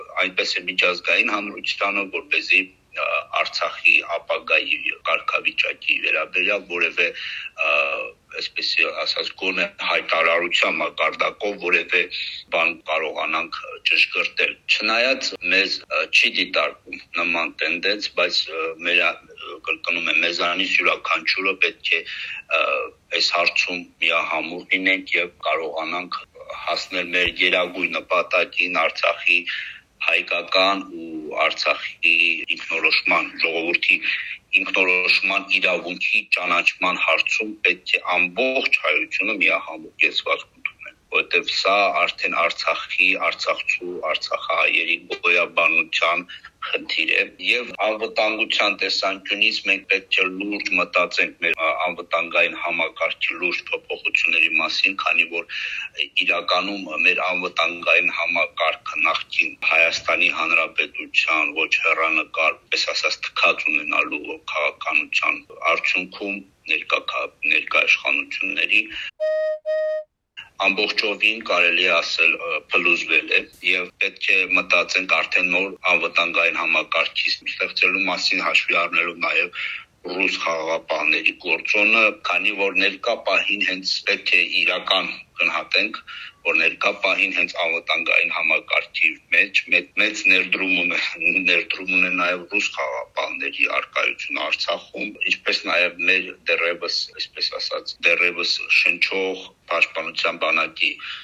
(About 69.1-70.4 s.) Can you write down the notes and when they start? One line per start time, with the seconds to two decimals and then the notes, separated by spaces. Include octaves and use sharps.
69.19 D#5
69.65 D#5